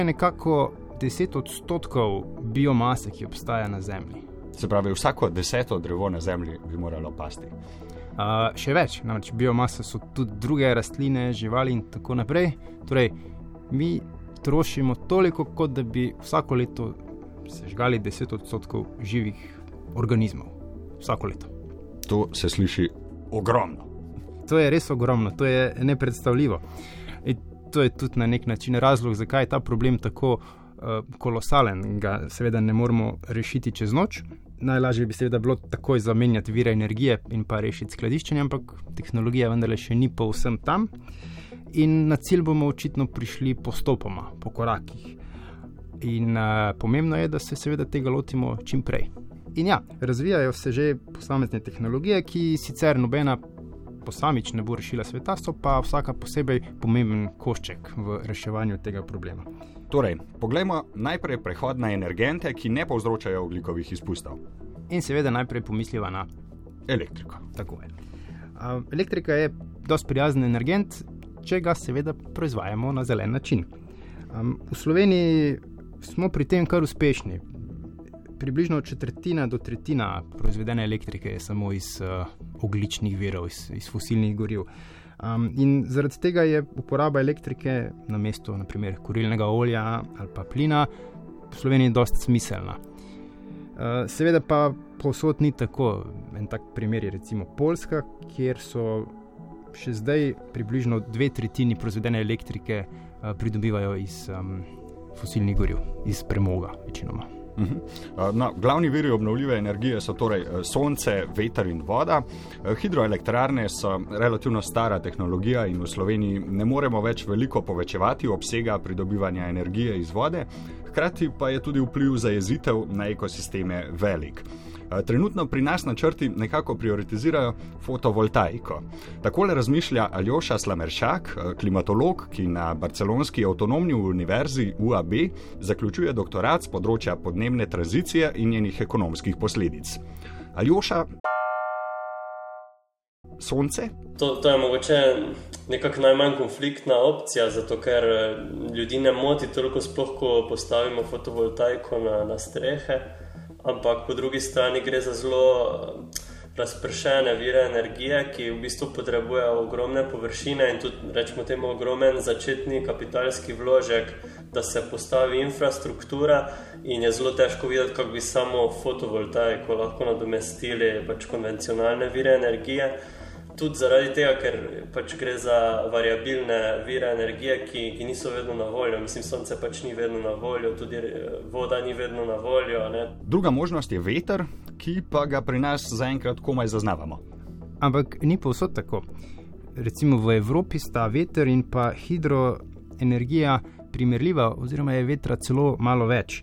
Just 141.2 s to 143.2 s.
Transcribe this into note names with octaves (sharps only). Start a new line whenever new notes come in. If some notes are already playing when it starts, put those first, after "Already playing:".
D#5 F#5 A5 C6 D6 F6